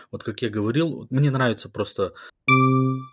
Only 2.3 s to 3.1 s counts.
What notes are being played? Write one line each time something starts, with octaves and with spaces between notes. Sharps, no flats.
C3 D6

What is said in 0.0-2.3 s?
Вот как я говорил, мне нравится просто